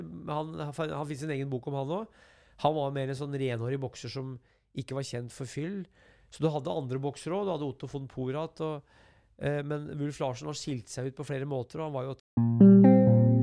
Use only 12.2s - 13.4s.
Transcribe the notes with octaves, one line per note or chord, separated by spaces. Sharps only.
A#2
G3
C4
A#2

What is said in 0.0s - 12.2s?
Han, han, han fikk sin egen bok om han òg. Han var mer en sånn renhårig bokser som ikke var kjent for fyll. Så du hadde andre boksere òg. Du hadde Otto von Porat. Og, eh, men Wulf Larsen har skilt seg ut på flere måter, og han var jo